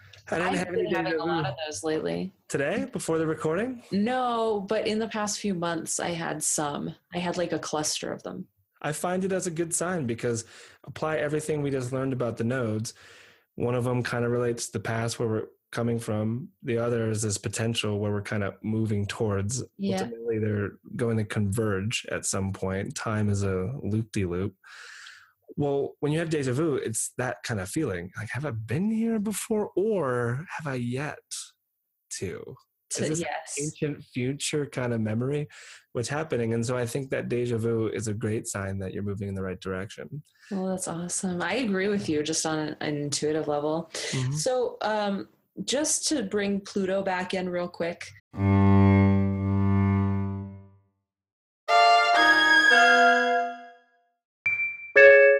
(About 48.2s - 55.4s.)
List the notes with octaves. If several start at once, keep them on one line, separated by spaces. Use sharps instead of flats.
G2
G2
A4 D5 F5
A#2 D#4 G#6
B3 F5
D7
G#4 C#5 G#6 A6 C#7 E7